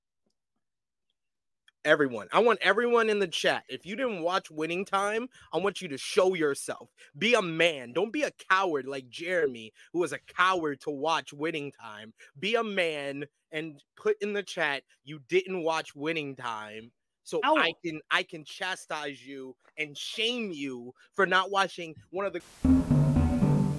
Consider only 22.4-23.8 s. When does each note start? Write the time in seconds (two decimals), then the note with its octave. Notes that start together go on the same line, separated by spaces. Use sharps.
22.64 E2 C4
22.90 D3 B3
23.16 E2 B3
23.42 D3 G3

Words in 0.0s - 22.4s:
Everyone. I want everyone in the chat. If you didn't watch Winning Time, I want you to show yourself. Be a man. Don't be a coward like Jeremy, who was a coward to watch Winning Time. Be a man and put in the chat you didn't watch Winning Time. So Ow. I can I can chastise you and shame you for not watching one of the